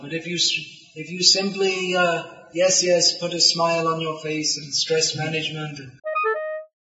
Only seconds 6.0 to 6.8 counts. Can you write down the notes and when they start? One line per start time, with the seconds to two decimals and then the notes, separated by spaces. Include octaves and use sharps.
6.06 D#5
6.15 D#6
6.25 A4
6.35 D#5